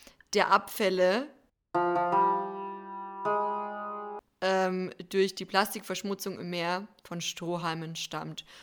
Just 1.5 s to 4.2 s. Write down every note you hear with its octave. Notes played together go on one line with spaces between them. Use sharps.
F3
F3
G3
G#3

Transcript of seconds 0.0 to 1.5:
der Abfälle